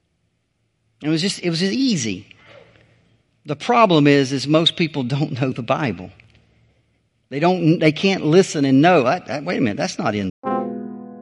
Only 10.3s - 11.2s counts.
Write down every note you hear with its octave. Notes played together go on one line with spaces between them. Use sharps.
B2 G#3 B3 C4 F4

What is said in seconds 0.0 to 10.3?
It was just, it was just easy. The problem is, is most people don't know the Bible. They don't, they can't listen and know, I, I, wait a minute, that's not in